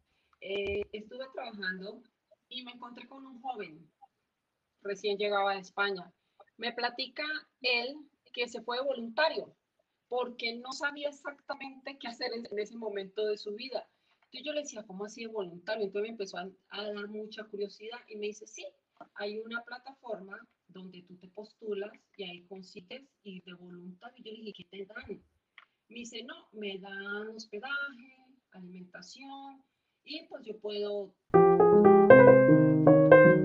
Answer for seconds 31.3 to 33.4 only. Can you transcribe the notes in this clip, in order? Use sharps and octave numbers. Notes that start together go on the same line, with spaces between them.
F3 G4
G#4
G#3
G4
C3 C5
B4
C5
D#3
D#3 C#5
C5
F#3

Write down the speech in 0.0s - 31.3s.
Eh, estuve trabajando y me encontré con un joven, recién llegaba de España. Me platica él que se fue voluntario porque no sabía exactamente qué hacer en, ese momento de su vida. Entonces yo le decía, ¿cómo así de voluntario? Entonces me empezó a, dar mucha curiosidad y me dice, sí, hay una plataforma donde tú te postulas y ahí consigues y de voluntario. Y yo le dije, ¿qué te dan? Me dice, no, me dan hospedaje, alimentación y pues yo puedo